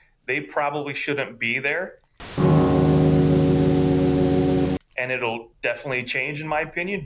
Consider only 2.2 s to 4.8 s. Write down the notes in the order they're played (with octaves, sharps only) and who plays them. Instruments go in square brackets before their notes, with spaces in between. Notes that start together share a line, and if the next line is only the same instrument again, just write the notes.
[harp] G#1 D#2 [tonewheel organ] C#3 F#3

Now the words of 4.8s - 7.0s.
And it'll definitely change, in my opinion.